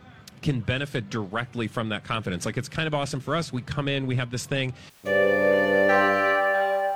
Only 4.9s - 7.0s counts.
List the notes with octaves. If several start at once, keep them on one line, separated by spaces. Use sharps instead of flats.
G2 C#3 G4 B4 C5 D5
G4 F5 C6 E6
G3 G5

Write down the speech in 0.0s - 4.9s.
can benefit directly from that confidence. Like it's kind of awesome for us. We come in, we have this thing.